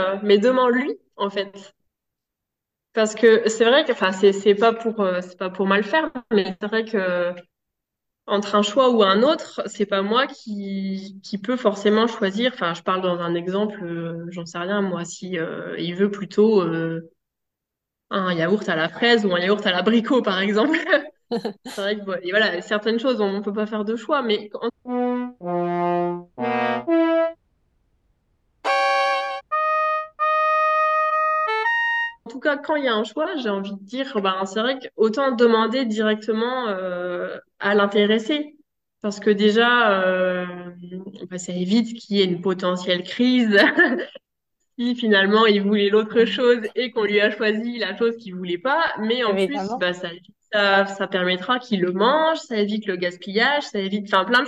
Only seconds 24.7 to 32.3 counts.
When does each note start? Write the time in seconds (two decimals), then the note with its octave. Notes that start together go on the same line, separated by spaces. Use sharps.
24.87 B3
25.43 F3
26.38 B2 A#3
26.87 E4
28.64 C#5 G5
29.52 D#5
30.20 D#5
31.11 D#5
31.47 A4
31.65 A#5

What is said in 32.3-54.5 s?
tout cas, quand il y a un choix, j'ai envie de dire, ben, c'est vrai qu'autant demander directement euh, à l'intéressé, parce que déjà, euh, ben, ça évite qu'il y ait une potentielle crise. si finalement il voulait l'autre chose et qu'on lui a choisi la chose qu'il voulait pas, mais en plus, bah, ça, ça, ça permettra qu'il le mange, ça évite le gaspillage, ça évite, enfin plein de